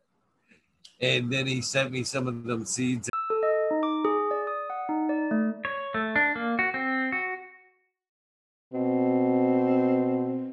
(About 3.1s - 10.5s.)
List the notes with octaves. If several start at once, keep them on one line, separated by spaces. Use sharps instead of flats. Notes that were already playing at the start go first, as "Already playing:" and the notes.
E6
A4
D#5
D#4
D6
G#4
D5
D#6
F#5
D#4
D5
A3
C#5
A3
D4
A#3
F#4
C4
F#4
B2 C4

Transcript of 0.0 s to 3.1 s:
And then he sent me some of them seeds.